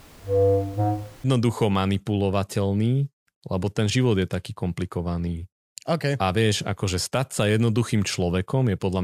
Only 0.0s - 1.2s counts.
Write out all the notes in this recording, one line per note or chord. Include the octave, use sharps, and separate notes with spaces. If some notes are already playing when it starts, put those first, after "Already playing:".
G2
G#2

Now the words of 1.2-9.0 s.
jednoducho manipulovateľní, lebo ten život je taký komplikovaný. OK. A vieš, akože stať sa jednoduchým človekom je podľa